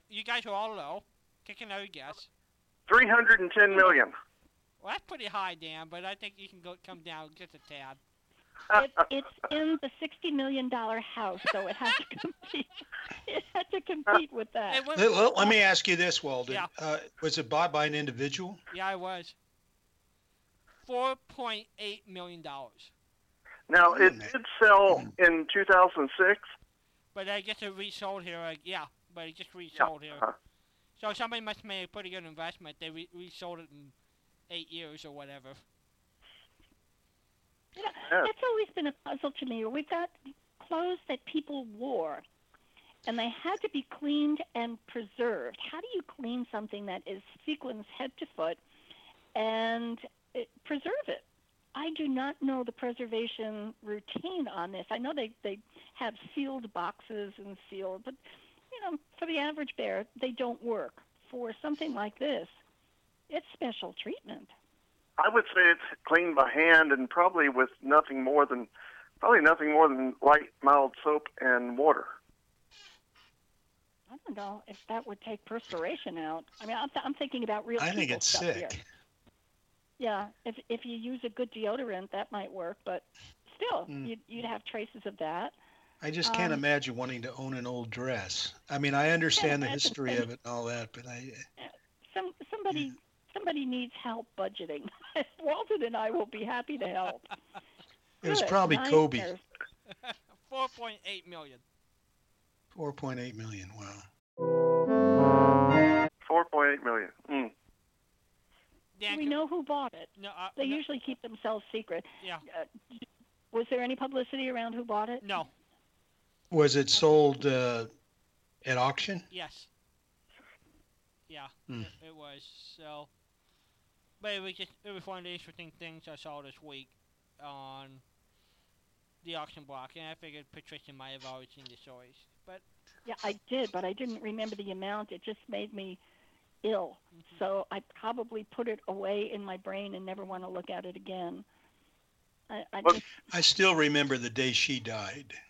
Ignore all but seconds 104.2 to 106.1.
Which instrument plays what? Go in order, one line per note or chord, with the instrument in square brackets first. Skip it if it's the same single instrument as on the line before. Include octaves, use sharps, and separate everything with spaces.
[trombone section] C3 E3 B4
[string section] G2 [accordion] A3 [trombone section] C4
[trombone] C#3
[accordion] C3 F5 A#5 [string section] D#3 D#4